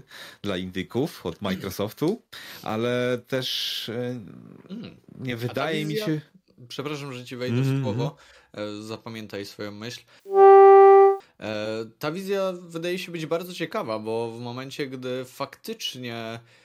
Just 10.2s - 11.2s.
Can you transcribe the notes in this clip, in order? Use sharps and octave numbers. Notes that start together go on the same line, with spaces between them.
G4